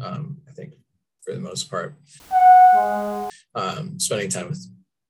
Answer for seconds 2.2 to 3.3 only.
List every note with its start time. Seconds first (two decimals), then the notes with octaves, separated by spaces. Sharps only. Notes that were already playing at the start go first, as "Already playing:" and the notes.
2.32 F#5
2.75 G#3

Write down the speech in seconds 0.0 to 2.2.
Um, I think for the most part,